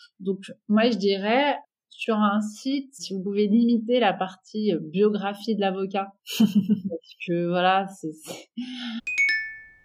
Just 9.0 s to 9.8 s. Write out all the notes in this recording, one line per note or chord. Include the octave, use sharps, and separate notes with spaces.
D#7
C#7
A6